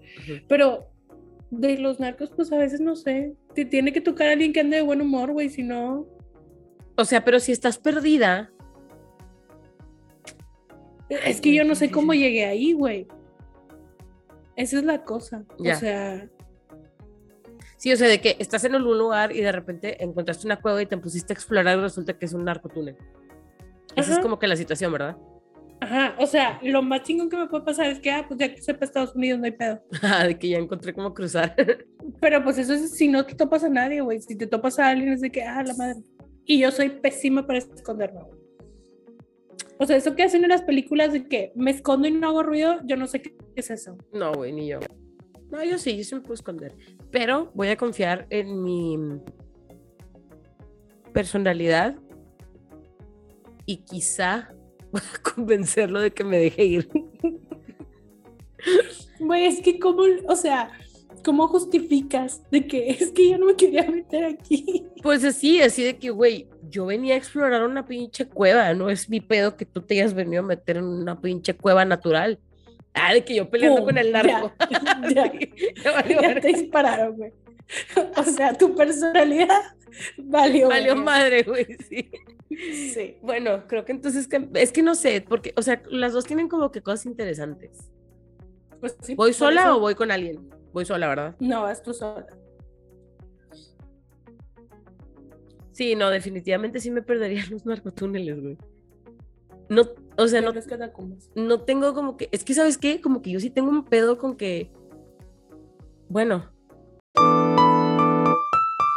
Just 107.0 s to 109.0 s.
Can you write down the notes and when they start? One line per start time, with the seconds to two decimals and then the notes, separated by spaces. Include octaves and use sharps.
107.17 E3 B3 D4 A4 D6
107.58 B5
107.99 D6
108.26 D6
108.53 E6
108.80 D6